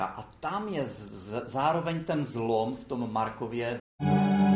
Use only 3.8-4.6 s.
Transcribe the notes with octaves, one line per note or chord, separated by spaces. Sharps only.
F#2 D3 G3 F#5 G#5